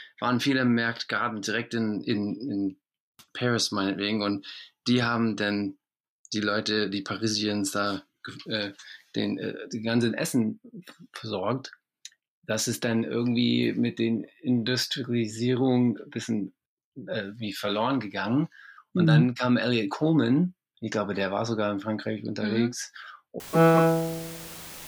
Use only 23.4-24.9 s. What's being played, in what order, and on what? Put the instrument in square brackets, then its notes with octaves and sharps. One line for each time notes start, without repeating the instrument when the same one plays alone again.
[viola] E3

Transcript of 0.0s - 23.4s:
waren viele Märkte direkt in, in, in Paris meinetwegen und die haben dann die Leute, die Parisiens da äh, den, äh, den ganzen Essen versorgt. Das ist dann irgendwie mit den Industrialisierung ein bisschen äh, wie verloren gegangen. Und mhm. dann kam Elliot Coleman, ich glaube, der war sogar in Frankreich unterwegs mhm.